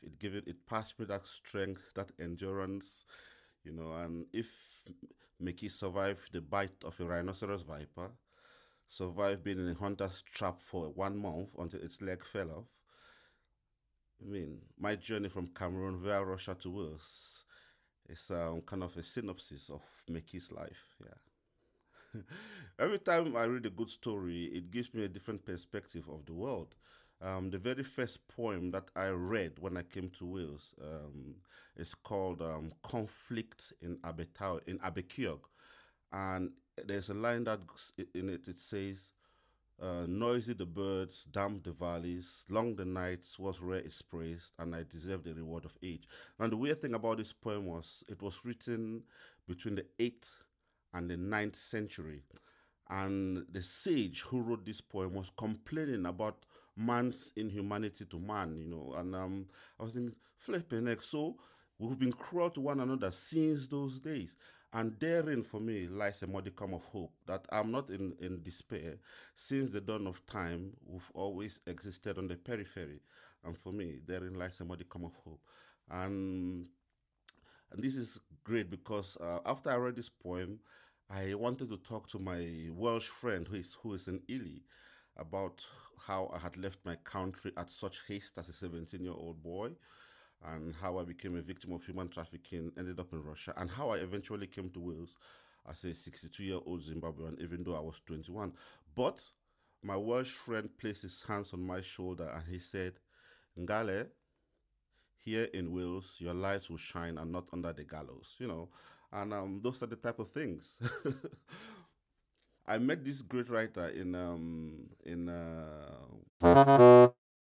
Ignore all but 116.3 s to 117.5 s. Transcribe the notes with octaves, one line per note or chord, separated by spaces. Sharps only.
F2
C#3
C#3
B2